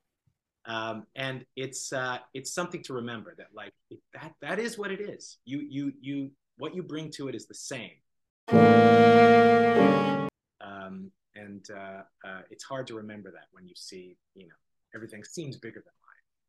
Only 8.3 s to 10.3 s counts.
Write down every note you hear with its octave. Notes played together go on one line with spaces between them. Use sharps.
A2 E3 A3 A#3 D4
D3 G3 C#4 D4 A4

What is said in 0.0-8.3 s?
um, and it's uh, it's something to remember that like that that is what it is. You you you what you bring to it is the same.